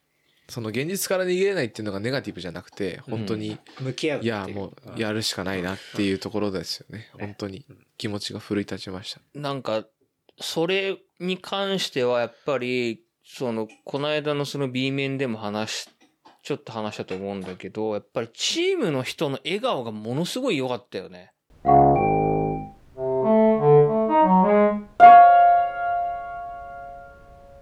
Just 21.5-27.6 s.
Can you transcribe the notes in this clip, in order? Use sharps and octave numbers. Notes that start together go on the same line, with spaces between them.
C#2 F5 F#5 C#6
G#1 G5 D7
C3
A3
D3
A3
D#4
F#3
G#3
C#5 F5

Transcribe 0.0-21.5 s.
その現実から逃げれないっていうのがネガティブじゃなくて、本当に、向き合うい。や、もう、やるしかないなっていうところですよね。本当に気持ちが奮い立ちました。なんか、それに関してはやっぱり、その、この間のその B 面でも話し、ちょっと話したと思うんだけど、やっぱりチームの人の笑顔がものすごい良かったよね。